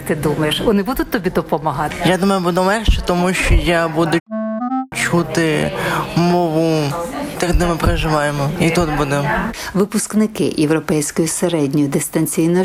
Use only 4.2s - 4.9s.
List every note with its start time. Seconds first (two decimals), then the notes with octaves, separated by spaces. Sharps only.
4.29 A3
4.60 B3
4.70 C4